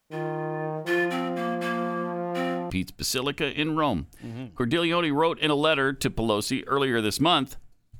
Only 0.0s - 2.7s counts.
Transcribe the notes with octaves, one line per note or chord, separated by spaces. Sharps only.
D#3 F4
F3 F4
C4
A#3
A#3
C4